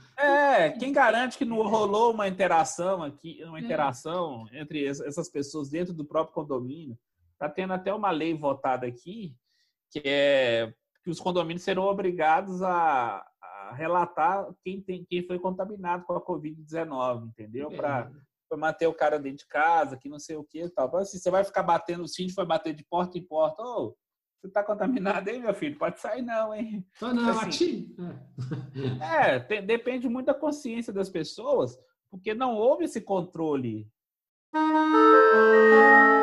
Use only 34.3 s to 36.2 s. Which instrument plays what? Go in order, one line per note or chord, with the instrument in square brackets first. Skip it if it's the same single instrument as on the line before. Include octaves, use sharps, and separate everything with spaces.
[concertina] D#4
D#4
A4
C5
A3
D#5
C#4
A4